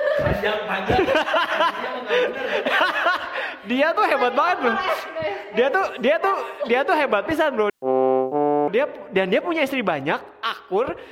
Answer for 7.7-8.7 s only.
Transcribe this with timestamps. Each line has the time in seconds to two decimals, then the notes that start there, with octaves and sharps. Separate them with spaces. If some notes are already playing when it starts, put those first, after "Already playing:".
7.83 C3
8.32 D3